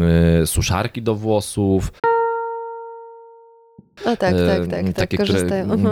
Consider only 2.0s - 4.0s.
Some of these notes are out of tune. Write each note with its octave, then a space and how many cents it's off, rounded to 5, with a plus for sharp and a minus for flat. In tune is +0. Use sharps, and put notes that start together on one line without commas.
A#4 -20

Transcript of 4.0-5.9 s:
A tak, tak, tak. tak takie, tak, które, uh-huh.